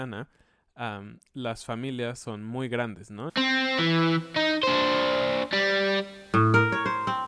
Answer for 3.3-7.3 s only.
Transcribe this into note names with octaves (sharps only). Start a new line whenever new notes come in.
C4
E3
D#4
D4 C5
G3
A2
A#4
C#5
C5
C4